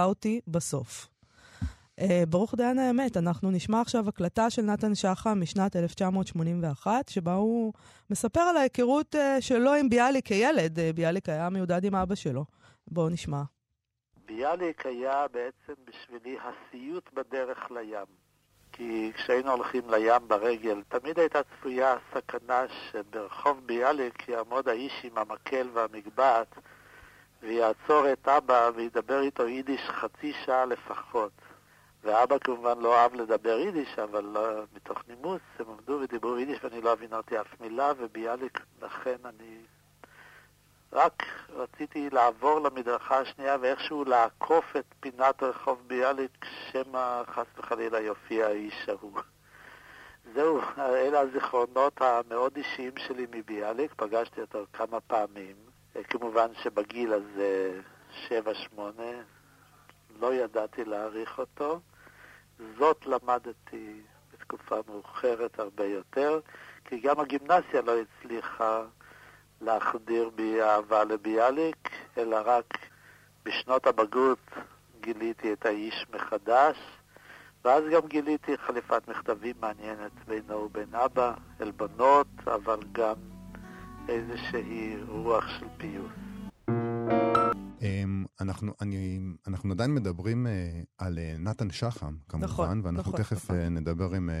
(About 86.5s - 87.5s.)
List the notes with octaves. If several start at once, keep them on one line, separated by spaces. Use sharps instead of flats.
A#2
A#3 C#4 E4
E6